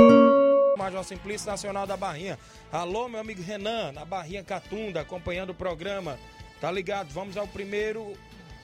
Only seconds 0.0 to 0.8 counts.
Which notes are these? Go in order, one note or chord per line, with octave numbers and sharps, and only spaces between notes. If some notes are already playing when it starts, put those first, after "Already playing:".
Already playing: A#3 C#5
C#4